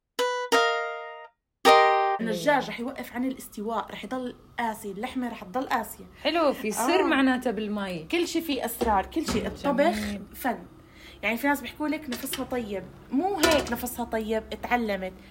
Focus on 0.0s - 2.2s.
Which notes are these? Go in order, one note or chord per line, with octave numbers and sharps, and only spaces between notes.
B4
A#4 D#5 F5
G4 A#4 D#5 C6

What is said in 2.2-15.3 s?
الدجاج رح يوقف عن الاستواء رح يضل قاسي اللحمة رح تضل قاسية. حلو في سر آه. معناتها بالمي. كل شيء فيه أسرار كل شيء الطبخ جميل. فن. يعني في ناس بيحكوا لك نفسها طيب. مو هيك نفسها طيب اتعلمت